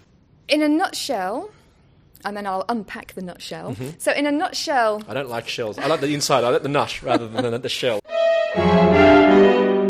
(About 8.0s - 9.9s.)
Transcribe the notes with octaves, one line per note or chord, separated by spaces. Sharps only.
D#5 E5
F2 F3 F#3 G#4 E5 C#6
D4 G4 G#4 E5 F5 G5
G3 B3 F#4 B4 D#5
G3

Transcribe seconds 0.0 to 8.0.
In a nutshell, and then I'll unpack the nutshell. Mm-hmm. So, in a nutshell, I don't like shells. I like the inside. I like the nut rather than the shell.